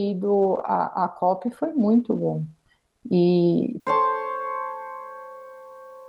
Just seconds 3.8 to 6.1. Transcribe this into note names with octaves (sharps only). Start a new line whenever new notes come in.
C5 C#5 A5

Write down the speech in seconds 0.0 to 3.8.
ido à, à COP foi muito bom. E